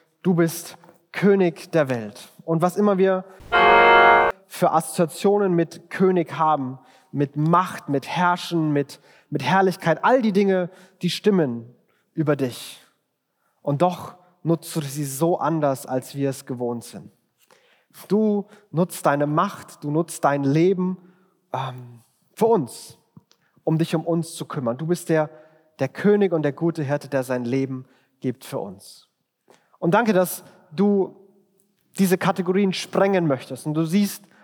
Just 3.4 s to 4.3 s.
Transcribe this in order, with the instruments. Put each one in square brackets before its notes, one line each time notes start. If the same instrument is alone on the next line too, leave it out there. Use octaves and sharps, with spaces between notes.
[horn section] F3 F#3 G#3 A#3 F#4 G#4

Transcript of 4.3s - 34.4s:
für Assoziationen mit König haben, mit Macht, mit Herrschen, mit, mit Herrlichkeit, all die Dinge, die stimmen über dich. Und doch nutzt du sie so anders, als wir es gewohnt sind. Du nutzt deine Macht, du nutzt dein Leben ähm, für uns, um dich um uns zu kümmern. Du bist der, der König und der gute Hirte, der sein Leben gibt für uns. Und danke, dass du diese Kategorien sprengen möchtest und du siehst,